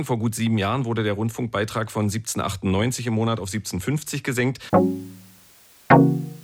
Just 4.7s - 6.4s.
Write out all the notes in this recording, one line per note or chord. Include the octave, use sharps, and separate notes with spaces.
G#2 F#3 C#4
C#3 E3 A#3 C#4 F#4